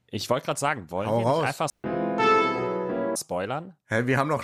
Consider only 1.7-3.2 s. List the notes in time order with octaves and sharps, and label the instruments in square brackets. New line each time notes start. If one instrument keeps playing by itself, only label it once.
[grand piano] E3 G#3 C4 F4
[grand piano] B2 G3 C4 E4 G#4 [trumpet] A4
[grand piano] B2 F#3 B3 E4 G#4
G3 A#3 C#4 E4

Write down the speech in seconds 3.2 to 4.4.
spoilern? Hä, wir haben doch